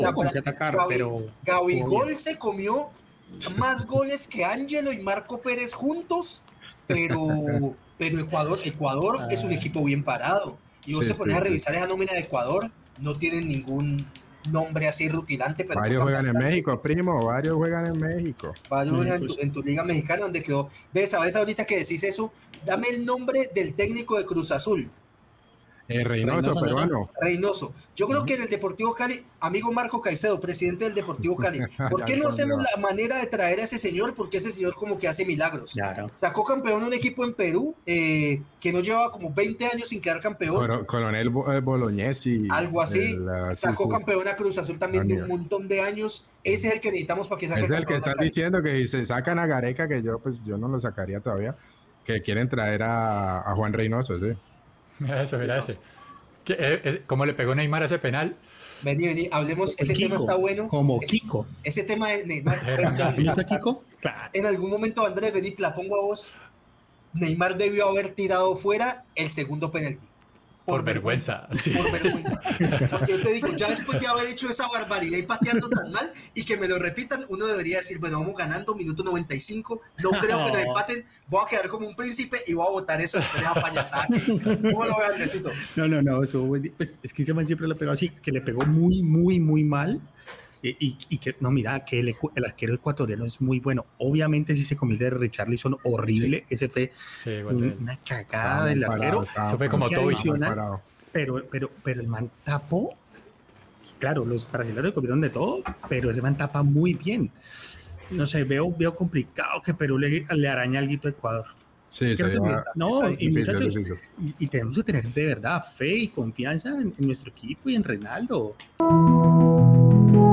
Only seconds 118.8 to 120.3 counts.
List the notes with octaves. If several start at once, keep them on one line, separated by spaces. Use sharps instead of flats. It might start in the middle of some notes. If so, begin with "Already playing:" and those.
Already playing: E4
E3
B3
E3
B3
B2
B2
G#3
G#3
G#4